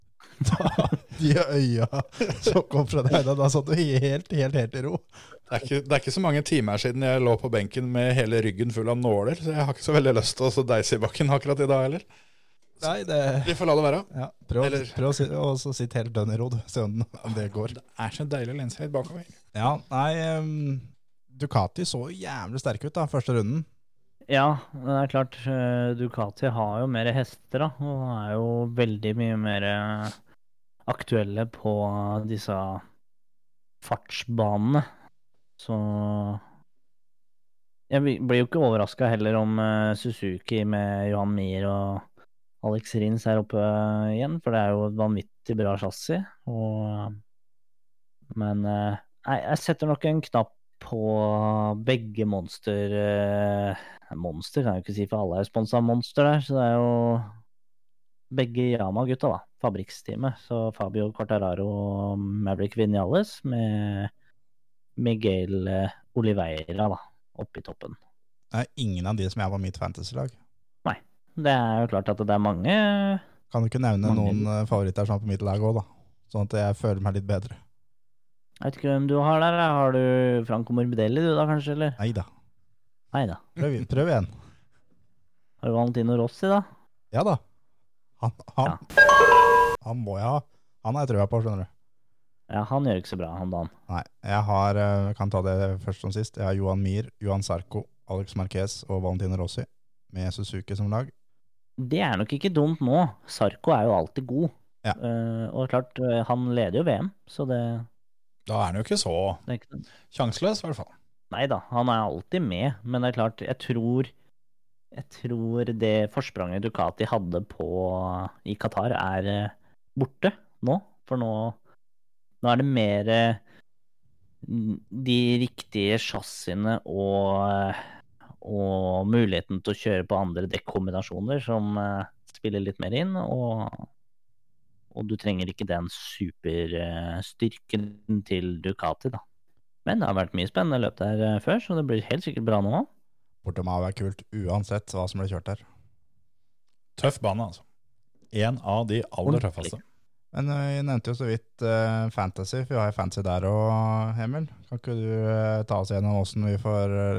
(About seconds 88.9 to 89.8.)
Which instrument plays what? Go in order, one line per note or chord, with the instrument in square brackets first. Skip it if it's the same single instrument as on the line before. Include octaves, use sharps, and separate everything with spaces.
[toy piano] D5
C#6
A#4
B5